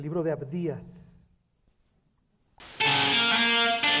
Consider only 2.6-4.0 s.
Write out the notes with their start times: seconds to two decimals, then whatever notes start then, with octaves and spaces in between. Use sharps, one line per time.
2.81 C#3 A4
3.11 A#3
3.32 A3 A#3
3.84 A3 D4